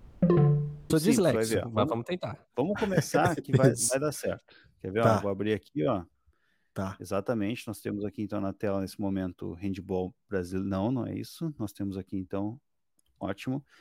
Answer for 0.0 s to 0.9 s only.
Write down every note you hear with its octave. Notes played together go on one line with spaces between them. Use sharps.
F3
F4
D3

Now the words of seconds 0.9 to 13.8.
sou simples, dislexo, vamos, vamos, tentar. Vamos começar que vai, vai dar certo. Quer ver? Tá. Ó, vou abrir aqui, ó. Tá. Exatamente. Nós temos aqui então na tela nesse momento handball Brasil. Não, não é isso. Nós temos aqui então. Ótimo.